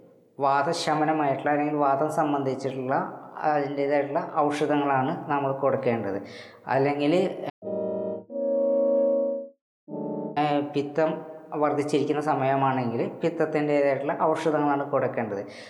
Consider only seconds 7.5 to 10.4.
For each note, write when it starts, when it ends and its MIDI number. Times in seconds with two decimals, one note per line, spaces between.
7.64 8.16 42
7.64 8.16 45
7.64 8.16 55
7.64 8.16 70
7.64 8.16 75
8.30 9.45 58
8.30 9.45 60
8.30 9.45 63
8.30 9.45 73
9.89 10.29 51
9.89 10.29 54
9.89 10.29 56
9.89 10.29 57
9.89 10.29 62